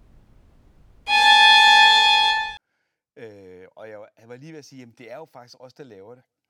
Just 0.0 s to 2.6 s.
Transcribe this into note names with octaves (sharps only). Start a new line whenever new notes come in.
G#5 A5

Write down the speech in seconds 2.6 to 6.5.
Øh, og jeg, jeg var lige ved at sige, jamen det er jo faktisk os, der laver det.